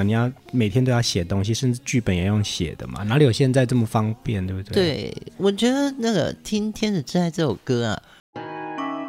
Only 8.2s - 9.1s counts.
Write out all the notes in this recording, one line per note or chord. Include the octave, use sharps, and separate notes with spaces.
D#3 E4 F#4 G#5
C#4 E5 C#6 D6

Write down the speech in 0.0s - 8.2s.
你要每天都要写东西，甚至剧本也用写的嘛，哪里有现在这么方便，对不对？对，我觉得那个听《天使之爱》这首歌啊，